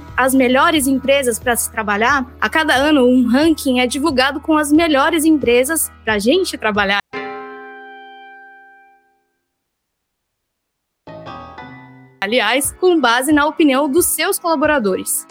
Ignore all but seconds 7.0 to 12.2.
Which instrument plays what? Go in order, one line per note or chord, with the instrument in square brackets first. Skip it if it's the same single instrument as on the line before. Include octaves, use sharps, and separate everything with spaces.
[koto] C4 F4 D5 [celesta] G#4 B6 [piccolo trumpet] G5
[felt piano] A1 [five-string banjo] A3 D#5
[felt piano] E1 D#6 [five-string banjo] C#4 E4 G4
[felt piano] C3 B6 [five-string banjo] B4 F#5 A5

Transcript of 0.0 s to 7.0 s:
as melhores empresas para se trabalhar? A cada ano, um ranking é divulgado com as melhores empresas para a gente trabalhar,